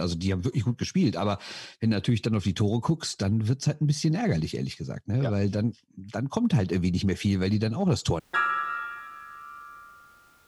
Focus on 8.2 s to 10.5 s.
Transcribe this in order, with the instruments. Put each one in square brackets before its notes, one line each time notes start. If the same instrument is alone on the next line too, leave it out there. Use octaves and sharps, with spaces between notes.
[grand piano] D6 E6 F6 G#6 A#6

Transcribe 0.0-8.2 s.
Also, die haben wirklich gut gespielt. Aber wenn du natürlich dann auf die Tore guckst, dann wird's halt ein bisschen ärgerlich, ehrlich gesagt, ne? Ja. Weil dann, dann kommt halt irgendwie nicht mehr viel, weil die dann auch das Tor